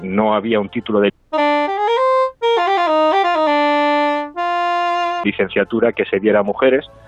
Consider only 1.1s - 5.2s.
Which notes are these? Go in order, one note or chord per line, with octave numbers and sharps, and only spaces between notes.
D#4
D4
G4
G#4
A#4
C5
A#4
F4
G4
F4
D#4
G4
F4
D#4
D4
F4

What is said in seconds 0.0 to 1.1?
no había un título de